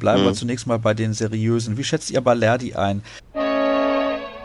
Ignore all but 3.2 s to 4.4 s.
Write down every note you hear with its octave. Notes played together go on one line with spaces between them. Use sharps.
A3 B3 C#4 C#5 D#5